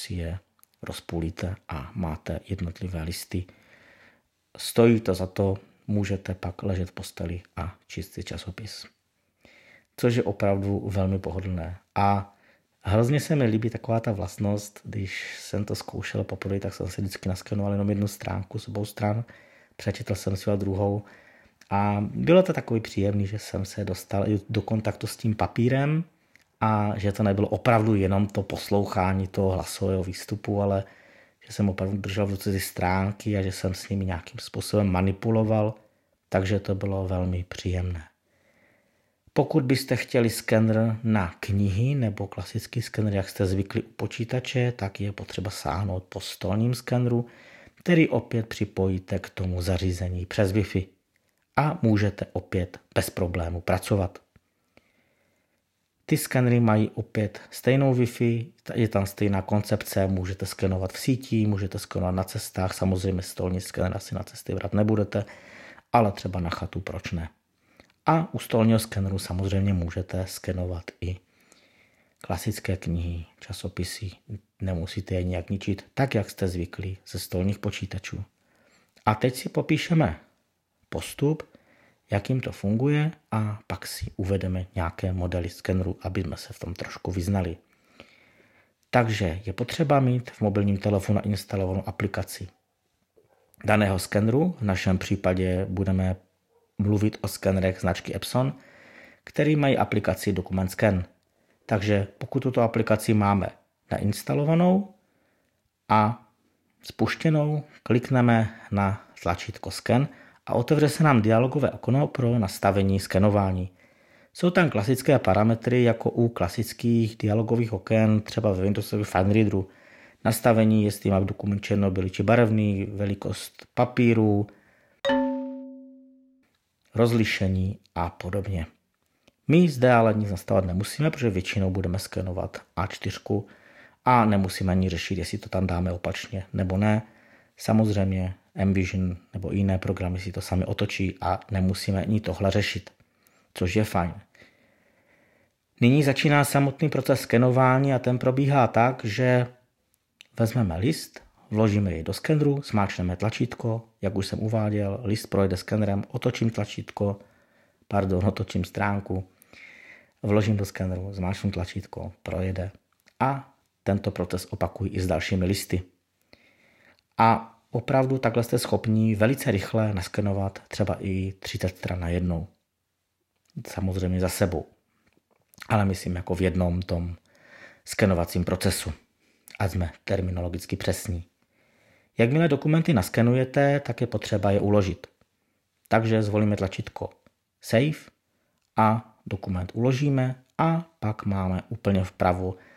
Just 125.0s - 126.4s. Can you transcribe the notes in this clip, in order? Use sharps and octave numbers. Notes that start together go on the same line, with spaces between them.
C4 C#5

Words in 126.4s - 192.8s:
rozlišení a podobně. My zde ale nic nastavovat nemusíme, protože většinou budeme skenovat A4 a nemusíme ani řešit, jestli to tam dáme opačně nebo ne. Samozřejmě Envision nebo jiné programy si to sami otočí a nemusíme ani tohle řešit, což je fajn. Nyní začíná samotný proces skenování a ten probíhá tak, že vezmeme list, vložíme jej do skeneru, smáčneme tlačítko, jak už jsem uváděl, list projde skenerem, otočím tlačítko, pardon, otočím stránku, vložím do skeneru, zmáčknu tlačítko, projede a tento proces opakuji i s dalšími listy. A opravdu takhle jste schopni velice rychle naskenovat třeba i 30 stran na jednou. Samozřejmě za sebou. Ale myslím jako v jednom tom skenovacím procesu. A jsme terminologicky přesní. Jakmile dokumenty naskenujete, tak je potřeba je uložit. Takže zvolíme tlačítko Save a dokument uložíme a pak máme úplně vpravo